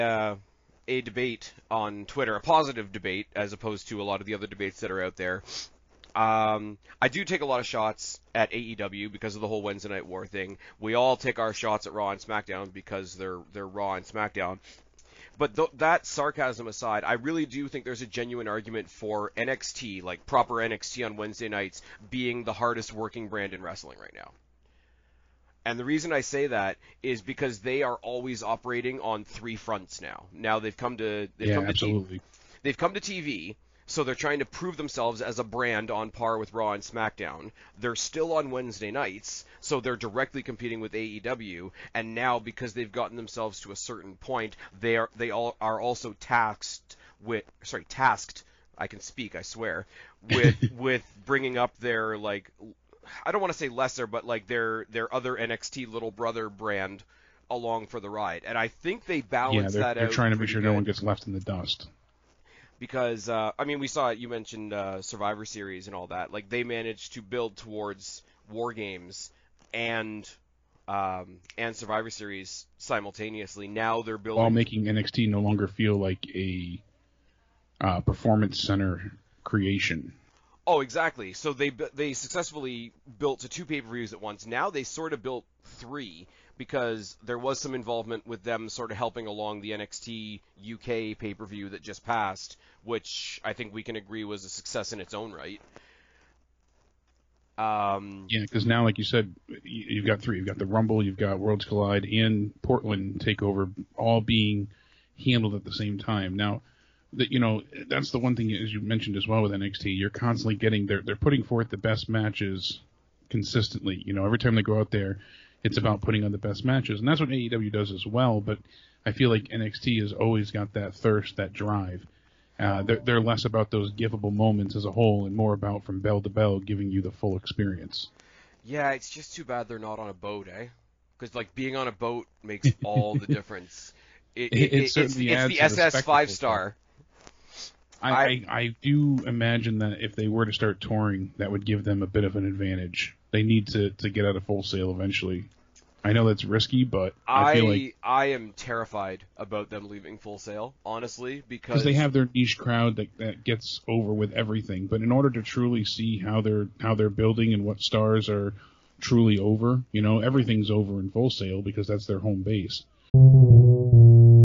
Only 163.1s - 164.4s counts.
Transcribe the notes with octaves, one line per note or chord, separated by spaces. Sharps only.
C3
C3
B2
A#2
B2
A#2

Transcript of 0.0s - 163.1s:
Uh a debate on Twitter, a positive debate, as opposed to a lot of the other debates that are out there, um, I do take a lot of shots at AEW because of the whole Wednesday Night War thing. We all take our shots at Raw and SmackDown because they're they're Raw and SmackDown. But th- that sarcasm aside, I really do think there's a genuine argument for NXT, like proper NXT on Wednesday nights, being the hardest working brand in wrestling right now. And the reason I say that is because they are always operating on three fronts now. Now they've come to they've yeah, come to absolutely. T- they've come to TV so they're trying to prove themselves as a brand on par with Raw and SmackDown. They're still on Wednesday nights, so they're directly competing with AEW. And now, because they've gotten themselves to a certain point, they are they all are also tasked with sorry tasked. I can speak, I swear, with with bringing up their like I don't want to say lesser, but like their their other NXT little brother brand along for the ride. And I think they balance yeah, they're, that out. They're trying to make sure good. no one gets left in the dust because uh, I mean we saw it. You mentioned uh, Survivor Series and all that. Like they managed to build towards War Games and um, and Survivor Series simultaneously. Now they're building while making NXT no longer feel like a uh, performance center creation. Oh, exactly. So they they successfully built to two pay per views at once. Now they sort of built three because there was some involvement with them sort of helping along the NXT UK pay per view that just passed, which I think we can agree was a success in its own right. Um, yeah, because now, like you said, you've got three. You've got the Rumble, you've got Worlds Collide, and Portland Takeover, all being handled at the same time. Now, that you know, that's the one thing as you mentioned as well with NXT. You're constantly getting they're they're putting forth the best matches consistently. You know, every time they go out there, it's about putting on the best matches, and that's what AEW does as well. But I feel like NXT has always got that thirst, that drive. Uh, they're, they're less about those giveable moments as a whole, and more about from bell to bell giving you the full experience. Yeah, it's just too bad they're not on a boat, eh? Because like being on a boat makes all the difference. It, it, it, it's, it's the SS five star. I, I, I do imagine that if they were to start touring, that would give them a bit of an advantage. They need to, to get out of Full Sail eventually. I know that's risky, but I, I feel like I am terrified about them leaving Full Sail, honestly, because they have their niche crowd that, that gets over with everything. But in order to truly see how they're how they're building and what stars are truly over, you know, everything's over in Full Sail because that's their home base.